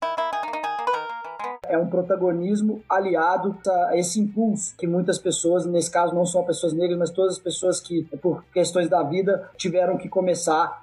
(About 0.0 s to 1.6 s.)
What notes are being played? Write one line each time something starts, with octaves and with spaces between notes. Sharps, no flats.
D#3 E4
A#3 E4
D#3 G#4
D#4
A#3
D#4
D#3 G#4
A#3
B4
D#3 A#4
A#3
E3
G#3 B3